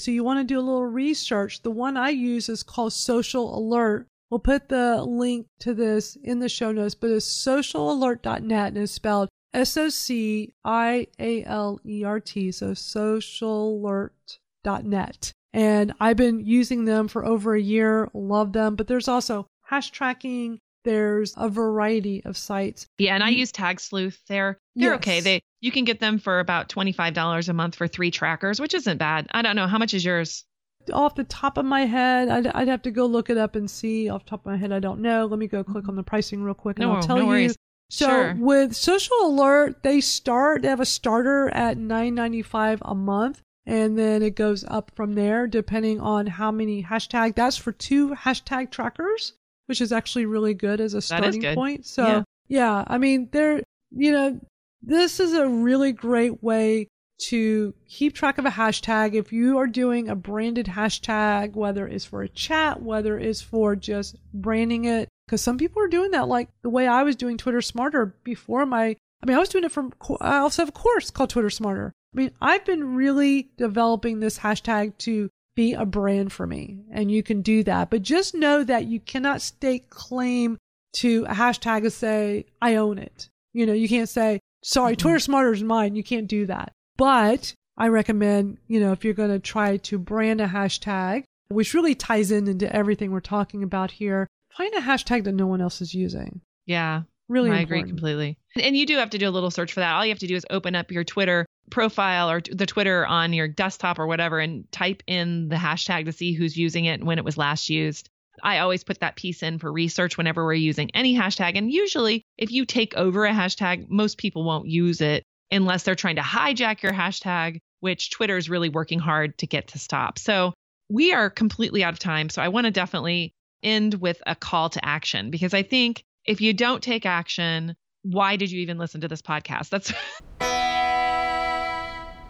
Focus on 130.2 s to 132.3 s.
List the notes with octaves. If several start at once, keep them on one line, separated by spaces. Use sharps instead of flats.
B3 E4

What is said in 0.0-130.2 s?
So, you want to do a little research. The one I use is called Socialert. We'll put the link to this in the show notes, but it's socialert.net and it's spelled S O C I A L E R T. So socialert.net. And I've been using them for over a year, love them, but there's also hash tracking. There's a variety of sites. Yeah, and I use Tag Sleuth. They're they're Yes. okay. They you can get them for about twenty five dollars a month for three trackers, which isn't bad. I don't know how much is yours. Off the top of my head, I'd, I'd have to go look it up and see. Off the top of my head, I don't know. Let me go click on the mm-hmm. pricing real quick and No, I'll tell no you. worries. So Sure. with Socialert, they start, they have a starter at nine ninety five a month. And then it goes up from there depending on how many hashtag. That's for two hashtag trackers, which is actually really good as a starting good. point. So Yeah. yeah, I mean, there, you know, this is a really great way to keep track of a hashtag. If you are doing a branded hashtag, whether it's for a chat, whether it's for just branding it, because some people are doing that, like the way I was doing Twitter Smarter before my, I mean, I was doing it from, I also have a course called Twitter Smarter. I mean, I've been really developing this hashtag to be a brand for me, and you can do that. But just know that you cannot stake claim to a hashtag and say, I own it. You know, you can't say, sorry, Mhm. Twitter Smarter is mine. You can't do that. But I recommend, you know, if you're going to try to brand a hashtag, which really ties in into everything we're talking about here, find a hashtag that no one else is using. Yeah, Really I important. agree completely. And you do have to do a little search for that. All you have to do is open up your Twitter profile or the Twitter on your desktop or whatever and type in the hashtag to see who's using it and when it was last used. I always put that piece in for research whenever we're using any hashtag. And usually, if you take over a hashtag, most people won't use it unless they're trying to hijack your hashtag, which Twitter is really working hard to get to stop. So we are completely out of time. So I want to definitely end with a call to action because I think if you don't take action, why did you even listen to this podcast? That's